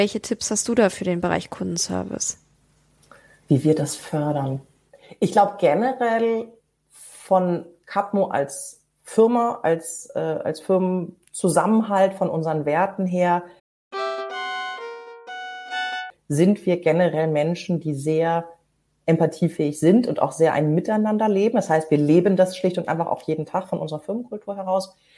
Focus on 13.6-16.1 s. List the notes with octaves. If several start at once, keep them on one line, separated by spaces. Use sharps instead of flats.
G4 E5
F#5 C6
A#4
F#5
F#5 A5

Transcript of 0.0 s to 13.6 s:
Welche Tipps hast du da für den Bereich Kundenservice? Wie wir das fördern? Ich glaube generell von Capmo als Firma, als, äh, als Firmenzusammenhalt von unseren Werten her,